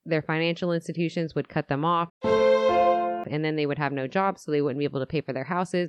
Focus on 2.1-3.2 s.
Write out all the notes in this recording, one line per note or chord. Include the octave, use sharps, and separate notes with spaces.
A3 C5
F4